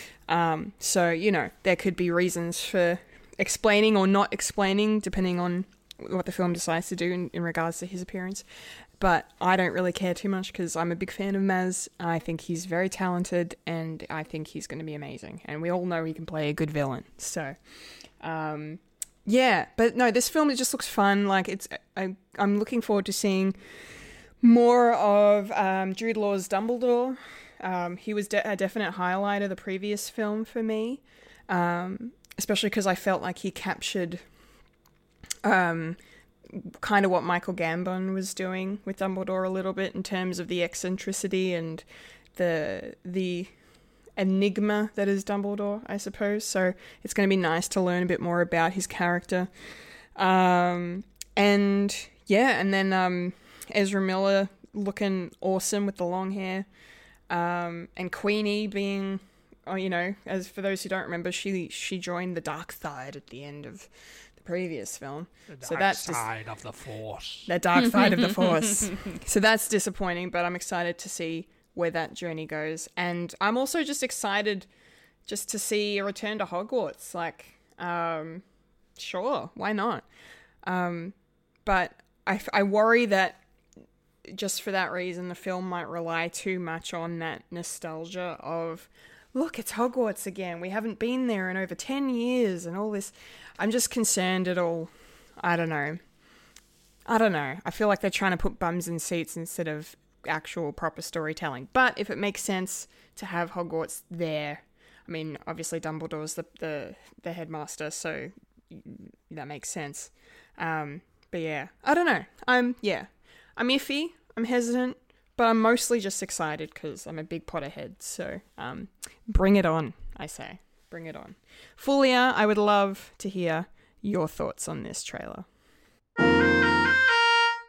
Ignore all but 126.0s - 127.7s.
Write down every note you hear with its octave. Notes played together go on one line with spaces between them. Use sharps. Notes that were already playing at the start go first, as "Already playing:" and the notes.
F2 D#3 A#3 A#4
C5
A#4
C5
A#4